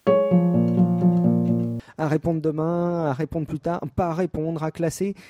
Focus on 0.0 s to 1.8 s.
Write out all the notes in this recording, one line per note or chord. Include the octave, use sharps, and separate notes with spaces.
G#3 C#5
F3
A#2
F3
F3
A#2
A#2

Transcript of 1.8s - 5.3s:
à répondre demain, à répondre plus tard, pas à répondre, à classer